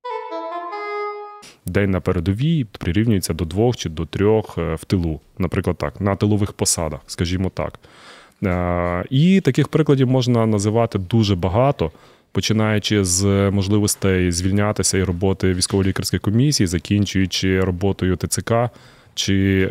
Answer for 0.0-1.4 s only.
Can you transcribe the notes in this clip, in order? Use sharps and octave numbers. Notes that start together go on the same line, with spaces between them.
B4
A4
E4
F4
G#4